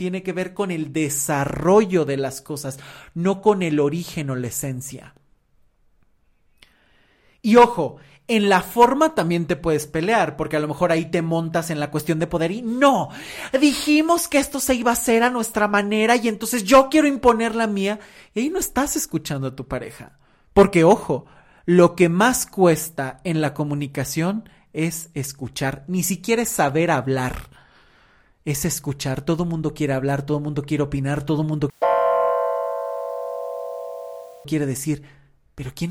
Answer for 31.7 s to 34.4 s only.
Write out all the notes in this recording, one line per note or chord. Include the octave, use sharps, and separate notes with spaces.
B4 C#5 E5 F5 A5 C6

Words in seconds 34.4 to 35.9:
quiere decir, pero ¿quién